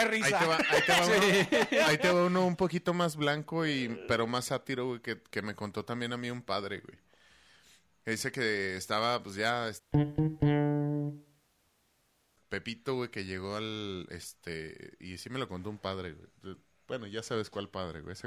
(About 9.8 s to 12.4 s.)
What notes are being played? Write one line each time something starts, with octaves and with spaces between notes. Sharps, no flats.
D3
D#3
D3